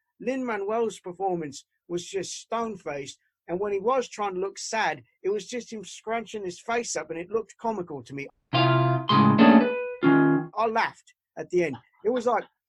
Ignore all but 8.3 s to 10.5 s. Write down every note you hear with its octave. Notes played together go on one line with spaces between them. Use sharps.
C3 E4 F4 F5
A2 C#3 E3 G#3 C6
A3 A#3 C#4 D4 G#4 A4
B4
D#3 C#4 F4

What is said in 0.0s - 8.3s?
Lin Manuel's performance was just stone faced, and when he was trying to look sad, it was just him scrunching his face up, and it looked comical to me.